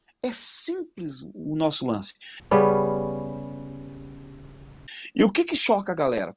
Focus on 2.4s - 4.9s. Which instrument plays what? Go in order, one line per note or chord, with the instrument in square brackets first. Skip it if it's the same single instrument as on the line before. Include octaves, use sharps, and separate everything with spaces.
[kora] C#3 G3 B3 C#4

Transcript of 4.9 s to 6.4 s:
E o que que choca a galera?